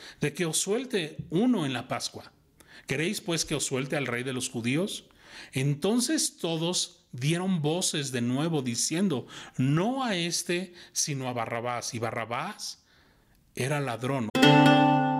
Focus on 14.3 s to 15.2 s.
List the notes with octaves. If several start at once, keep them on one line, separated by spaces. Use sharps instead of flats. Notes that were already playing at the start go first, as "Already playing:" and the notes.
C4
D3 D4
D4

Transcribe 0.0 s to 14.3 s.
de que os suelte uno en la Pascua. ¿Queréis pues que os suelte al rey de los judíos? Entonces todos dieron voces de nuevo diciendo, no a este, sino a Barrabás. Y Barrabás era ladrón.